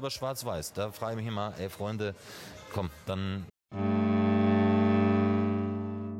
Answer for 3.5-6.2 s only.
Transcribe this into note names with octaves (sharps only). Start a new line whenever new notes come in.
G2 A3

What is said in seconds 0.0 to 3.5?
bei Schwarz-Weiß. Da frage ich mich immer, ey Freunde, komm, dann,